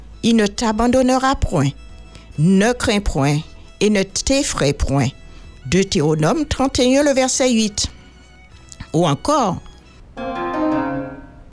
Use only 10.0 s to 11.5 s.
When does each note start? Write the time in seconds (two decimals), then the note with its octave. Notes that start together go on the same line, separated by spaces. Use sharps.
10.17 A#3 C4
10.35 F3
10.54 D#4
10.72 C#3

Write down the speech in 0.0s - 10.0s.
Il ne t'abandonnera point. Ne crains point et ne t'effraie point. Deutéronome 31, le verset 8. Ou encore,